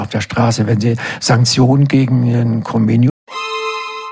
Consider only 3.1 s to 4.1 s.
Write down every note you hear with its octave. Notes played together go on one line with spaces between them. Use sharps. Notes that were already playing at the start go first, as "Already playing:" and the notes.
A4 C6 D#6 E6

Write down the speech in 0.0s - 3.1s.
auf der Straße, wenn sie Sanktionen gegen Khomeini